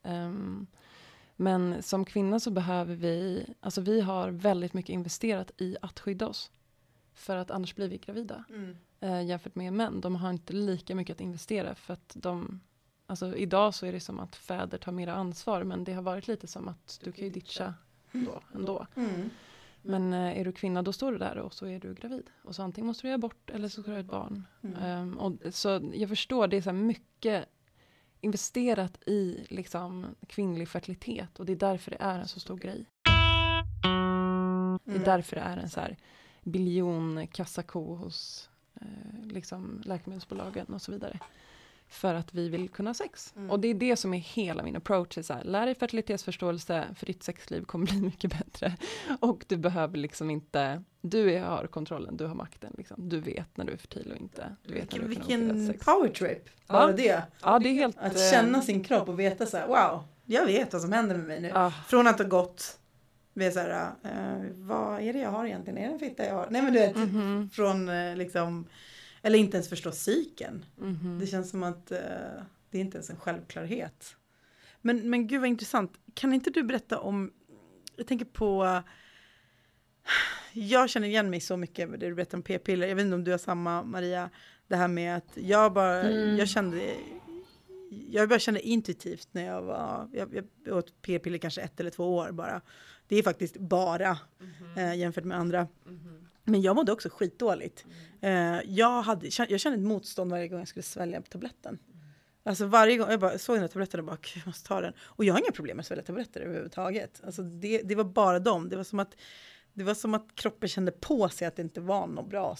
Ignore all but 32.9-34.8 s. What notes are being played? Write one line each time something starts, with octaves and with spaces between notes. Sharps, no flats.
A1 D2 G2 E4
F#3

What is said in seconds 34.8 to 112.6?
Det Mm. är därför det är en så här biljon kassako hos eh, liksom, läkemedelsbolagen och så vidare. För att vi vill kunna ha sex. Mm. Och det är det som är hela min approach. Är så här, lär dig fertilitetsförståelse, för ditt sexliv kommer bli mycket bättre. Och du behöver liksom inte, du har kontrollen, du har makten. Liksom. Du vet när du är fertil och inte. Du vet när du Vilken, vilken sex. power trip, bara Ja. det. Ja, det är helt... Att eh, känna sin kropp och veta så här, wow, jag vet vad som händer med mig nu. ja, Från att ha gått, med så här, eh, vad är det jag har egentligen? Är det en fitta jag har? Nej men du vet, mhm, från eh, liksom, eller inte ens förstå psyken. mhm. Det känns som att eh, det är inte ens en självklarhet. Men, men gud vad intressant. Kan inte du berätta om, jag tänker på, jag känner igen mig så mycket med det du berättar om p-piller. Jag vet inte om du har samma Maria, det här med att jag bara, Mm. jag kände, jag bara kände intuitivt när jag var, jag, jag åt p-piller kanske ett eller två år bara. Det är faktiskt bara eh, jämfört med andra. Men jag mådde också skitdåligt. Eh, jag, hade, jag kände ett motstånd varje gång jag skulle svälja tabletten. Alltså varje gång, jag bara såg den här tabletten och bara, "Gud, jag måste ta den. Och jag har inga problem med att svälja tabletter överhuvudtaget. Alltså det, det var bara dem. Det var som att Det var som att kroppen kände på sig att det inte var något bra att